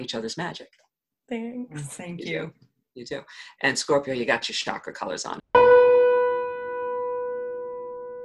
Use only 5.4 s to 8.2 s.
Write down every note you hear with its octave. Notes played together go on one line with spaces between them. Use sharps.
B4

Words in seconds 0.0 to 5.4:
each other's magic. Thanks. Thank you. you. You do. And Scorpio, you got your chakra colors on,